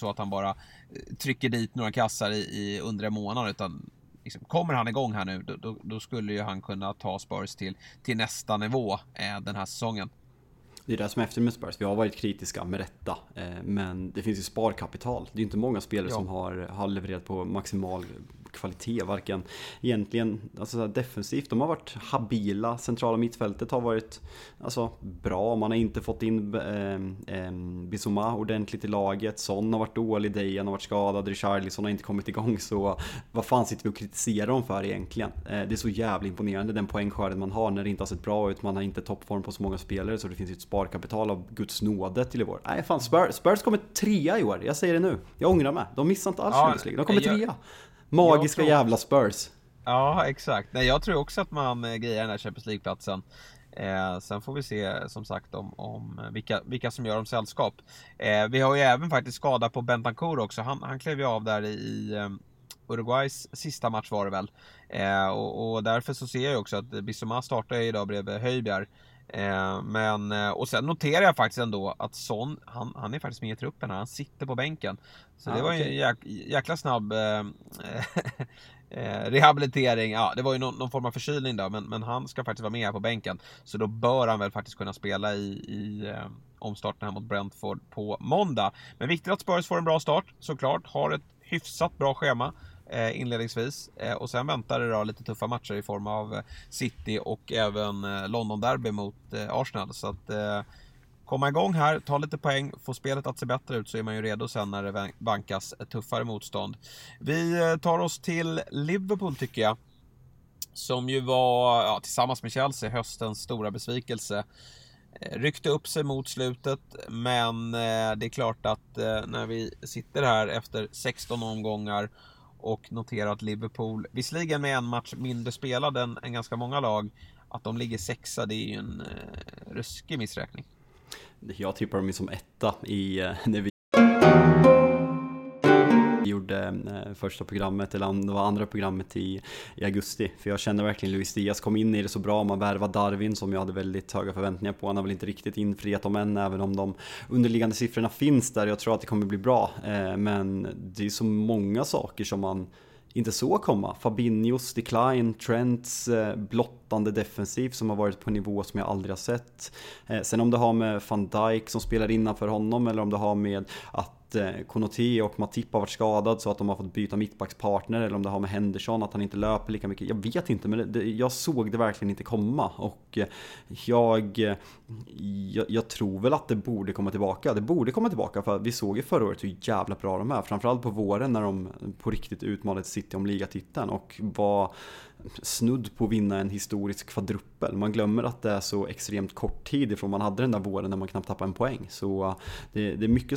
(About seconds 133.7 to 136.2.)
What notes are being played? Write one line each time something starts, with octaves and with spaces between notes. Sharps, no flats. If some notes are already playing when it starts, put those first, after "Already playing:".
A#3 C#5
E2 D#3 F#4 G4 D#5
C4
D3 F#4 G4
A#3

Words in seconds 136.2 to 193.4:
gjorde eh, första programmet, eller om det var andra programmet i, i augusti. För jag kände verkligen Luis Diaz kom in i det så bra, man värvade Darwin som jag hade väldigt höga förväntningar på. Han har väl inte riktigt infriat dem än, även om de underliggande siffrorna finns där. Jag tror att det kommer bli bra. Eh, men det är så många saker som man inte så komma. Fabinhos decline, Trents eh, blottande defensiv som har varit på en nivå som jag aldrig har sett. Eh, sen om det har med van Dijk som spelar innanför honom eller om det har med att att eh, Konoté och Matip har varit skadad så att de har fått byta mittbackspartner eller om det har med Henderson att han inte löper lika mycket. Jag vet inte men det, jag såg det verkligen inte komma och eh, jag, eh, jag, jag, tror väl att det borde komma tillbaka. Det borde komma tillbaka för vi såg ju förra året hur jävla bra de är. Framförallt på våren när de på riktigt utmanade City om ligatiteln och var snudd på att vinna en historisk kvadruppel. Man glömmer att det är så extremt kort tid ifrån man hade den där våren när man knappt tappade en poäng. Så uh, det, det är mycket